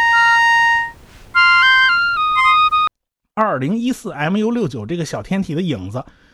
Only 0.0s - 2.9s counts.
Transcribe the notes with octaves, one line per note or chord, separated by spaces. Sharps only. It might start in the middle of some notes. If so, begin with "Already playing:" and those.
Already playing: A#5
F6
C6 F6
G6
F6
D#6
C6
D#6
D#6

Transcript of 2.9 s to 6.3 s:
二零一四 MU 六九这个小天体的影子，